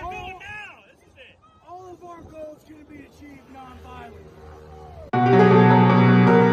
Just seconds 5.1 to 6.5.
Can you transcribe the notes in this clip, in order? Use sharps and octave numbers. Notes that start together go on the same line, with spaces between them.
B2 F#4
G4
F#3
G#4
B2 A4
F#3
B2
F#3
B2 A#4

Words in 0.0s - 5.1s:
doing now, this is it. All of our goals can be achieved non-violent.